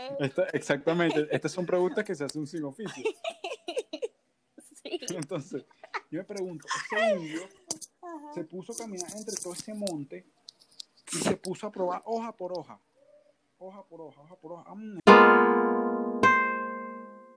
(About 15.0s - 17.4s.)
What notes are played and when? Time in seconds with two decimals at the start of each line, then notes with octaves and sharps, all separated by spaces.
15.07 G#3 A#3 B3 F4
16.23 C5